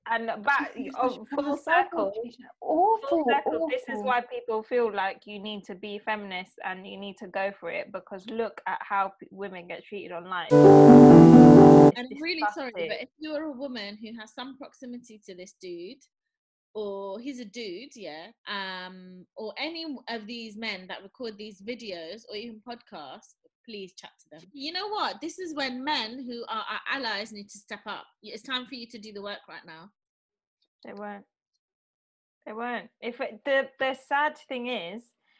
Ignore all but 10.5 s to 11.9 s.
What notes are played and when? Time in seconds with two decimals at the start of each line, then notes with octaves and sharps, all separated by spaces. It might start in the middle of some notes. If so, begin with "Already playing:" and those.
Already playing: D3 B4
10.64 G4
10.88 B3
11.10 E3
11.32 D3 B3
11.56 G4